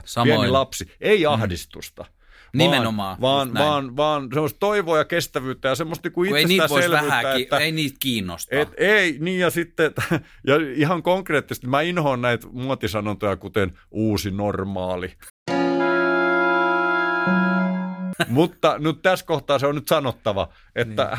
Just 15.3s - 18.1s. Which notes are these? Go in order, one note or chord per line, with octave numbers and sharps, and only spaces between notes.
F3 B3 C#4
E4 F5 G#5
F#3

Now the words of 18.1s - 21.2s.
Mutta nyt tässä kohtaa se on nyt sanottava, että niin.